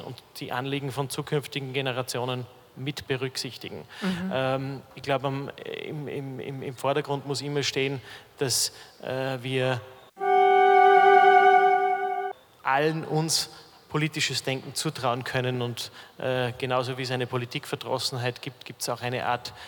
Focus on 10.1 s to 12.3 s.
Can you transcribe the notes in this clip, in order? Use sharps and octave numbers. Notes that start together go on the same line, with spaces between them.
G4 F#5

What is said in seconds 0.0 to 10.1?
und die Anliegen von zukünftigen Generationen mit berücksichtigen. Mhm. Ähm, ich glaube, im, im, im, Vordergrund muss immer stehen, dass äh, wir